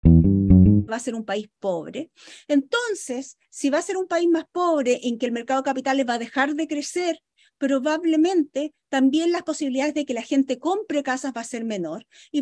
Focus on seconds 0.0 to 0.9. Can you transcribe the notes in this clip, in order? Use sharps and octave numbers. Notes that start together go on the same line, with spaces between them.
E2
G2
F#2
G#2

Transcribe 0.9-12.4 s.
va a ser un país pobre. Entonces, si va a ser un país más pobre en que el mercado de capitales va a dejar de crecer, probablemente también las posibilidades de que la gente compre casas va a ser menor y